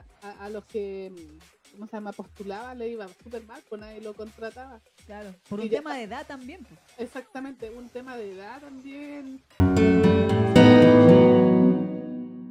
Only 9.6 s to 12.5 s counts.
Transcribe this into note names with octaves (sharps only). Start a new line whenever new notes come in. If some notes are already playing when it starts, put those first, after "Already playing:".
Already playing: F#2
A3
G3
A2
A2 B3 D#4
E3
F#3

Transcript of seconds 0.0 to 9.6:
a, a, los que ¿cómo se llama? postulaba le iba súper mal, pues nadie lo contrataba. Claro, por un tema de edad también. Pues. Exactamente, un tema de edad también